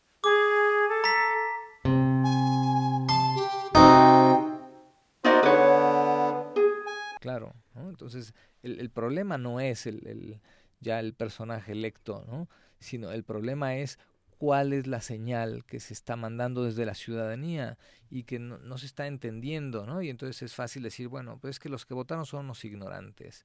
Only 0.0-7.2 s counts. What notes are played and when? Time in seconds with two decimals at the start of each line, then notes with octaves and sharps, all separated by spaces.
0.24 G#4 D6
0.89 A4
1.04 A#5 B6
1.85 C3
2.24 G#5
3.09 A5 C6
3.35 G4
3.75 C3 C4 D#4 F#4 G5
5.24 D#4 F#4 A#4 C5 D5 D#5
5.43 D3 B3 B4 C#5
6.56 G#4
6.87 G#5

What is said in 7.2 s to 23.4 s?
Claro, entonces el, el, problema no es el, el, ya el personaje electo, ¿no? sino el problema es cuál es la señal que se está mandando desde la ciudadanía y que no, no se está entendiendo, ¿no? Y entonces es fácil decir, bueno, pues es que los que votaron son los ignorantes